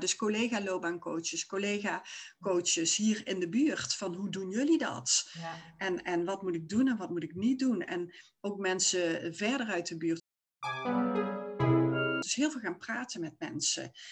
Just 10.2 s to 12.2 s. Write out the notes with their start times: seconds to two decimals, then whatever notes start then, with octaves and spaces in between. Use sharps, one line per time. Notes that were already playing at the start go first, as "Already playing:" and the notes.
10.63 C3 G#5 D6
10.85 C#3 F#3 G3 B3
11.15 G#4
11.59 C#2 C3 G#3 E4 G#4 A4
11.91 D#3 C#5 F6